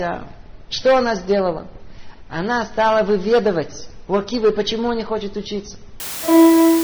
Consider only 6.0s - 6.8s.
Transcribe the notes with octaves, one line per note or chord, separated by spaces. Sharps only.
E4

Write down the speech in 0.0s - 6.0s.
А. Что она сделала? Она стала выведывать у Акивы, почему он не хочет учиться.